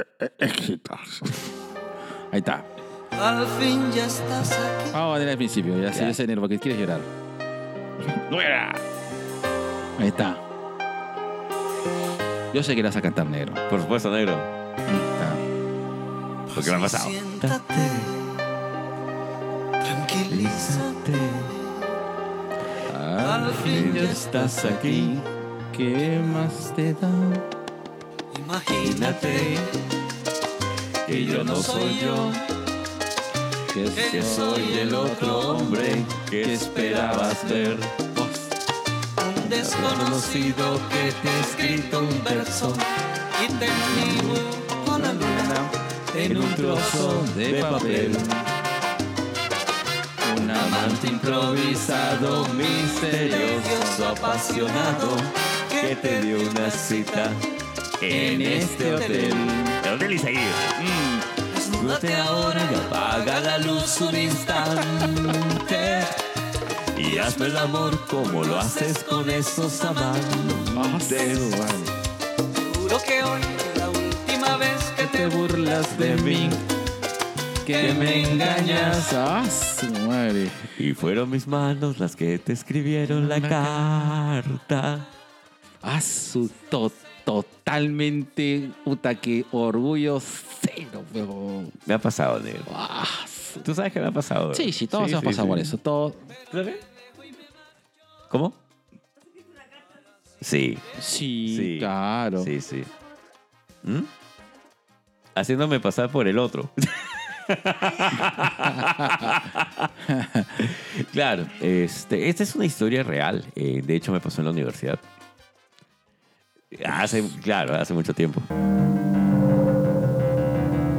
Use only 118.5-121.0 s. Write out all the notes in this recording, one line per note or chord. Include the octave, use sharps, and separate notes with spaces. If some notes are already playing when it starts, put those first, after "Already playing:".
Already playing: D#2 G3
A#3
D3
G3
D2
C3
E1
C3
E1
C3
D2
D2
E2
E2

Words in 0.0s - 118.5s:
Éxitos. Ahí está. Al fin ya estás aquí. Vamos a ver al principio, ya sé, Ya. ya sé, negro, porque quieres llorar. Ahí está. Yo sé que la vas a cantar negro. Por supuesto, negro. Ahí está. Porque me ha pasado. Siéntate. Tranquilízate. Al fin ya estás aquí. ¿Qué más te da? Imagínate Que yo no soy yo, Que que soy el otro hombre que esperabas ver. Un desconocido que te ha escrito un verso y te dibujo la luna En un trozo de papel. Un amante improvisado, misterioso, apasionado, que te dio una cita en este hotel. El hotel y seguido. Desnúdate ahora y apaga la luz un instante. Y hazme el amor como lo haces con esos amantes. Juro que hoy es la última vez que te Te burlas de mí, que me engañas. ¡Ah, su madre! Y fueron mis manos las que te escribieron la carta. ¡Ah, su to- totalmente, puta, que orgullo cero, pero... Me ha pasado, negro. ¡Ah, Tú sabes que me ha pasado. Sí, sí, todos hemos pasado por eso. Todo... ¿Tú también? ¿Cómo? Sí, Sí, Sí, claro. sí, sí. ¿Mm? Haciéndome pasar por el otro. claro, este, esta es una historia real. Eh, de hecho, me pasó en la universidad. Hace, claro, hace mucho tiempo.